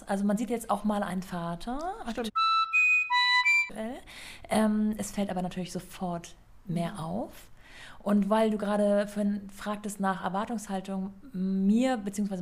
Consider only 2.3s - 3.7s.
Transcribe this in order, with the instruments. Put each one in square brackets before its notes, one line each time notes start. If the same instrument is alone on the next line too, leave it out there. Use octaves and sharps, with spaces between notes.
[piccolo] E6
D#7
B5
D7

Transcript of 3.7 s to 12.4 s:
aktuell. Ähm, es fällt aber natürlich sofort mehr auf. Und weil du gerade fragtest nach Erwartungshaltung mir bzw.